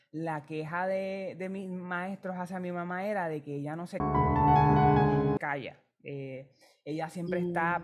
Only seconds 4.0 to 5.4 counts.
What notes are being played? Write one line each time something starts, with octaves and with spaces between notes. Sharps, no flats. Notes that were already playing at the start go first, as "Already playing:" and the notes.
Already playing: D2 D3 G#3 C#6
E1 B5
A5
D3
F#5
G#5
G#3
F#5
C#3 G#5